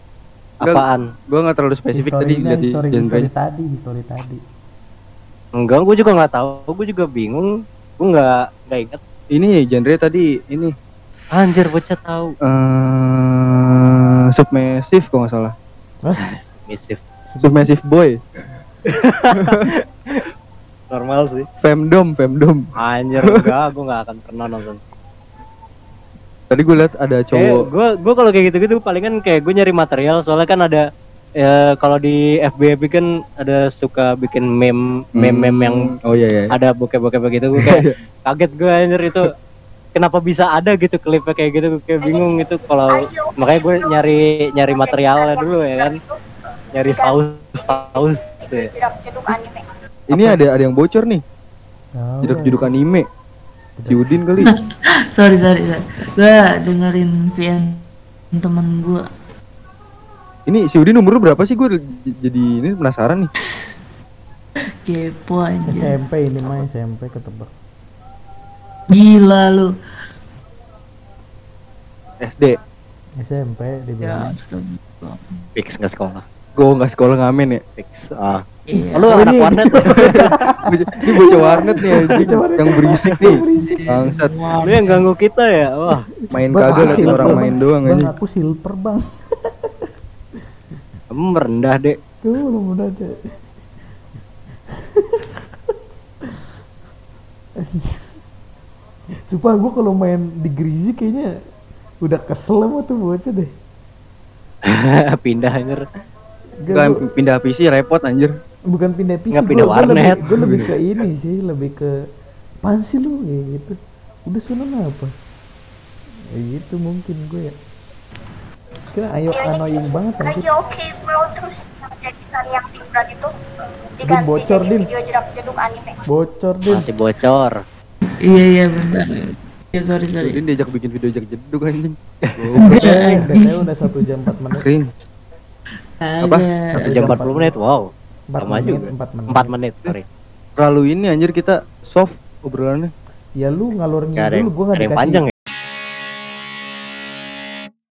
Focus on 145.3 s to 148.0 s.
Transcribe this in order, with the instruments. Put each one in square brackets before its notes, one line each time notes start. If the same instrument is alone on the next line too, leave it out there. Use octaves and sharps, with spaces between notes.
[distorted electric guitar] G#3 C#4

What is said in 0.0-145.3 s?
Apaan? Gua nggak terlalu spesifik tadi Historinya, lihat di history, history genrenya. tadi, history tadi. Enggak, gue juga nggak tahu. Gue juga bingung. Gue nggak nggak ingat. Ini genre tadi ini Anjir bocah tahu. eh submissive kalau nggak salah. Misif. Submissive boy. Normal sih. Femdom, femdom. Anjir enggak, gue nggak akan pernah nonton. Tadi gue lihat ada cowok. gue gue kalau kayak gitu-gitu palingan kayak gue nyari material soalnya kan ada ya kalau di FB kan ada suka bikin meme meme meme yang Oh iya iya. ada bokep-bokep begitu gue kayak kaget gue anjir itu kenapa bisa ada gitu klipnya kayak gitu gue kayak bingung itu kalau makanya gue nyari nyari materialnya dulu ya kan nyari saus saus deh. Ini ada ada yang bocor nih. Tahu, Jeduk-jeduk anime. Si Udin kali. sorry sorry, sorry. gue dengerin VN temen gue Ini si Udin umur berapa sih? Gue jadi ini penasaran nih. kepo aja SMP ini mah SMP ketebak. gila lu SD. SMP ya dibilang. astagfirullah fix nggak sekolah Gue nggak sekolah ngamen ya. fix ah iya lu anak warnet Ini bocah warnet nih anjing. yang berisik nih. Bangsat. lu yang ganggu kita ya wah Main kagak silver, orang main doang Bang, anjing. aku silver, Bang. kamu merendah dek Tuh, belum udah ada. Sumpah gue kalau main di Grizzly kayaknya udah kesel sama tuh bocah deh. pindah anjir Gak, Kan gua- pindah PC repot anjir. bukan pindah PC, Nggak pindah gua, gua lebih, warnet. gua lebih ke ini sih, lebih ke pan sih lu kayak gitu. Udah sunan apa? Ya gitu mungkin gue ya. Kira ayo annoying banget lagi oke bro terus jadi sari yang timbran itu Din, diganti bocor, jadi Din. video jeduk-jeduk anime Bocor deh. masih bocor iya iya benar ya sorry sorry Udin diajak bikin video jak jeduk anjing. Udah saya udah satu jam 4 menit. Kering. Apa Agak. satu jam 40 menit wow 4 Sama menit, juga. 4 menit. 4 menit sorry Terlalu ini anjir kita soft obrolannya. Ya lu ngalur ngidul, yang- gua nggak ada yang dikasih, panjang ya?